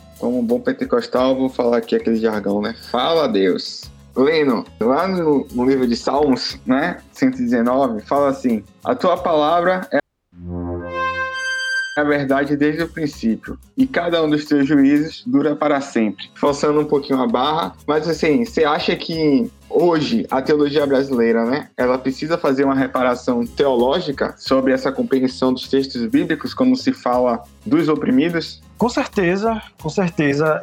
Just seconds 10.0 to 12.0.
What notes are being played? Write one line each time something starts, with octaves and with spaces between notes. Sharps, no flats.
F2
C5
G6